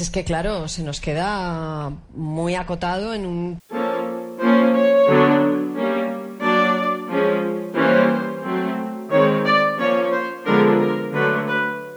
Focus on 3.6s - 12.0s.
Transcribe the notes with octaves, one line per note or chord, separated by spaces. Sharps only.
F3 A#3 C#4 A4
F3 A#3 C#4 C5
C#5
D3 F#3 B3 D4
G3 A#3 C#4
F#3 A#3 D4 D5
F3 G#3 C#4
E3 G3 A#3 C#4 C5
F#3 A3 C4
D#3 G#3 C4 C#5
D5
F3 A#3 C#4 C#5
C5
D3 F3 G#3 B3 D4 A#4
A#4
D3 F#3 A3 B4
B4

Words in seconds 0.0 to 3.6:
es que, claro, se nos queda muy acotado en un